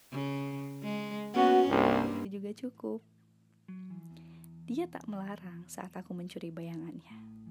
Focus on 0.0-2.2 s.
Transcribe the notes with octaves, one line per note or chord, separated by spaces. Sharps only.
C#3
G#3
A#3 B3 C#4 F#4
C2 G2 A#3